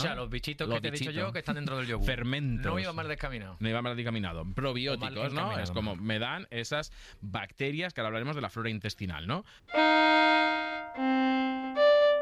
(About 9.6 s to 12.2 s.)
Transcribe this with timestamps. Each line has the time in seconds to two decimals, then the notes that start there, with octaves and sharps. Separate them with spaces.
9.72 D#4 F5
10.97 C4
11.77 D5